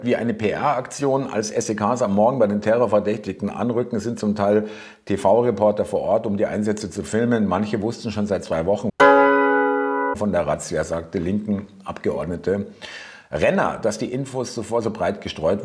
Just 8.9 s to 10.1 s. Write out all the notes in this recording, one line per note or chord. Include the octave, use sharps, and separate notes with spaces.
C#4 G#4 B4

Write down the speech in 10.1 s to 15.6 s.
von der Razzia, sagte linken Abgeordnete. Renner, dass die Infos zuvor so breit gestreut